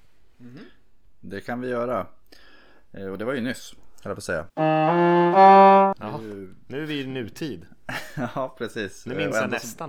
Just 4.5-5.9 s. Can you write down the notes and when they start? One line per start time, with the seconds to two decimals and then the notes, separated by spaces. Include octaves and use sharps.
4.58 D#3
4.89 F3
5.35 G3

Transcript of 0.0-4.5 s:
Mm. Det kan vi göra. Eh, och det var ju nyss, höll jag på att säga.